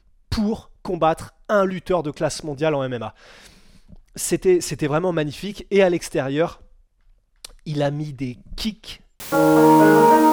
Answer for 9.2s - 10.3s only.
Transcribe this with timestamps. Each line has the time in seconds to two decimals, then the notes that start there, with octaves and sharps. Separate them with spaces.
9.32 D#3 C#4
9.56 A#3
9.79 G#3
9.95 A#3
10.11 D#4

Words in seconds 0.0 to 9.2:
pour combattre un lutteur de classe mondiale en MMA. C'était, c'était vraiment magnifique. Et à l'extérieur, il a mis des kicks.